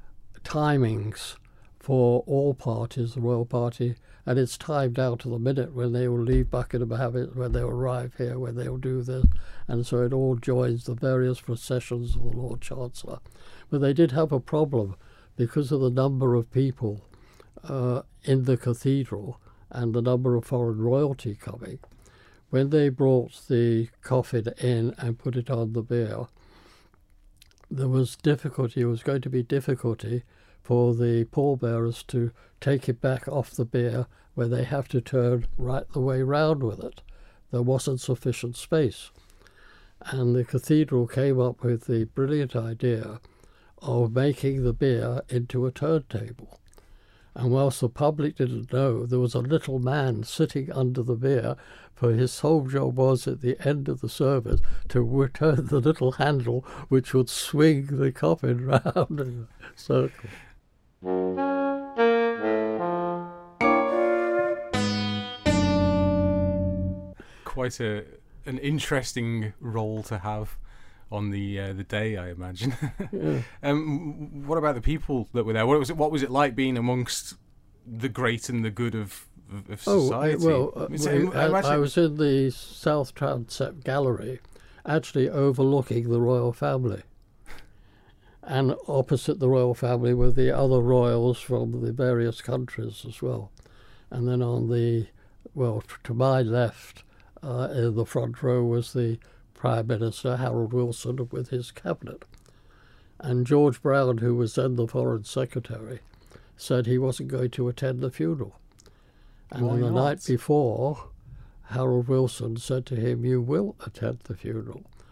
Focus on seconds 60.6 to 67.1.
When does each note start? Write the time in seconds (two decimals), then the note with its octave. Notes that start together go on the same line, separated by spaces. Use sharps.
61.04 F#2
61.37 C#4
61.98 A#3
62.38 A2
62.78 F3
63.61 A#3 D4 E4 C#5 G5 D6 C#7
63.89 F4 D5
64.73 G#2 B3
65.46 F1 F#2 A2 D4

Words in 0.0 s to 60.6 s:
timings for all parties, the royal party, and it's timed out to the minute when they will leave Buckingham Habit, when they will arrive here, when they will do this, and so it all joins the various processions of the Lord Chancellor. But they did have a problem because of the number of people uh, in the cathedral and the number of foreign royalty coming. When they brought the coffin in and put it on the bier, there was difficulty, it was going to be difficulty for the pallbearers to take it back off the bier where they have to turn right the way round with it. There wasn't sufficient space. And the cathedral came up with the brilliant idea of making the bier into a turntable. And whilst the public didn't know, there was a little man sitting under the bier, for his sole job was at the end of the service to return the little handle which would swing the coffin round in a circle.